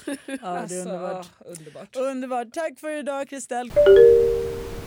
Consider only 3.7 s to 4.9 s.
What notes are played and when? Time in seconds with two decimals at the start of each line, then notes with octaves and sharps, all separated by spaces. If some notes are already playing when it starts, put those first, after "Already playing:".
3.76 D5
3.86 G4
3.96 A#4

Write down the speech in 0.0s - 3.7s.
Ja, det är underbart. ah, underbart. Underbart. Tack för idag Kristel.